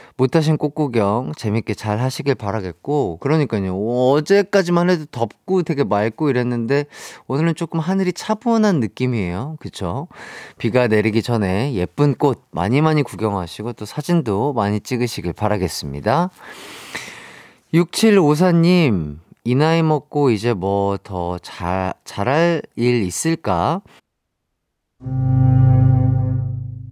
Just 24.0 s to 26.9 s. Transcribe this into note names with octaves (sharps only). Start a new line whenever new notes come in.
G#1 C3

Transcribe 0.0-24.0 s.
못하신 꽃구경 재밌게 잘 하시길 바라겠고, 그러니까요. 어제까지만 해도 덥고 되게 맑고 이랬는데, 오늘은 조금 하늘이 차분한 느낌이에요. 그쵸? 비가 내리기 전에 예쁜 꽃 많이 많이 구경하시고 또 사진도 많이 찍으시길 바라겠습니다. 6754님, 이 나이 먹고 이제 뭐 더 잘, 잘할 일 있을까?